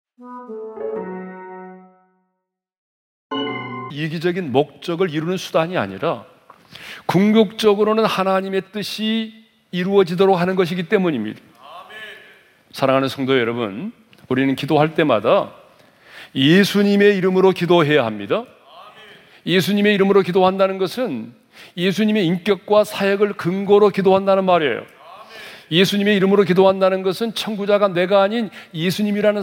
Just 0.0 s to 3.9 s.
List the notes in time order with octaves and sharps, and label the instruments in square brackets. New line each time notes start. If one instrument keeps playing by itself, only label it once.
[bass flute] B3
A3
[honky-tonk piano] G#4 C#5
[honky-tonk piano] F#3 [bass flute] B4
[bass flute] F#5
[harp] B2 F#4 C6 [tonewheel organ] C#4 A4 F#6
[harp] G3 B3 [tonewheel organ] C6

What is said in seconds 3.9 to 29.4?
이기적인 목적을 이루는 수단이 아니라 궁극적으로는 하나님의 뜻이 이루어지도록 하는 것이기 때문입니다. 사랑하는 성도 여러분, 우리는 기도할 때마다 예수님의 이름으로 기도해야 합니다. 예수님의 이름으로 기도한다는 것은 예수님의 인격과 사역을 근거로 기도한다는 말이에요. 예수님의 이름으로 기도한다는 것은 청구자가 내가 아닌 예수님이라는